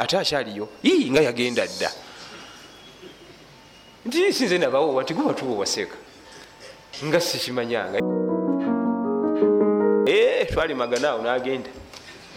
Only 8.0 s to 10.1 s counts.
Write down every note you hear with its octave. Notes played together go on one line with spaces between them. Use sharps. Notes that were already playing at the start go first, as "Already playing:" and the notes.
Already playing: F#3 B3 D#4
A#4
E4
C#4
A#3
A#3
G#4
D#4
G#3
G#3
A#4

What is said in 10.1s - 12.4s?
E twali maganaawo nagenda.